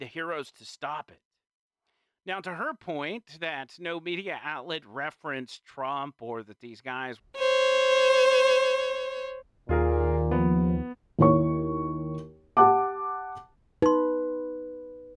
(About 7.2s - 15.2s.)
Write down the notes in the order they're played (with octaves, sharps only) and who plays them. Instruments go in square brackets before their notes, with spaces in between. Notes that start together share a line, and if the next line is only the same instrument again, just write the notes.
[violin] C5 C#5
[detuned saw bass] D#2 [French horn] A#2 [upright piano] F4 G#4 A#4
[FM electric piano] F3 [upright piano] B3
[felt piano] D#2 E4 C#5 C#6
G4 F#5 A5 D6
[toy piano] D#4 C6 [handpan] B4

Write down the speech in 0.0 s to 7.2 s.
the heroes to stop it. Now, to her point that no media outlet referenced Trump or that these guys